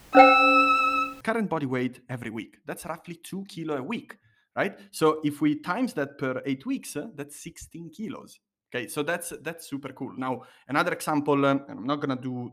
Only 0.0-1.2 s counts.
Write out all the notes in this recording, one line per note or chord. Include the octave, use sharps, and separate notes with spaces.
C#4 C5 G5 E6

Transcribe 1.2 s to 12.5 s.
current body weight every week. That's roughly 2 kilo a week, right? So if we times that per 8 weeks, uh, that's 16 kilos. Okay, so that's that's super cool. Now, another example, um, and I'm not gonna do